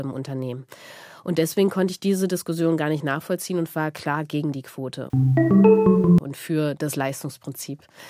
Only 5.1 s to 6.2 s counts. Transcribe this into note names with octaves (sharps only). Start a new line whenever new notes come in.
C3
E4
G3
A4
F#3
F3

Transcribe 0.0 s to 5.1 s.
im Unternehmen. Und deswegen konnte ich diese Diskussion gar nicht nachvollziehen und war klar gegen die Quote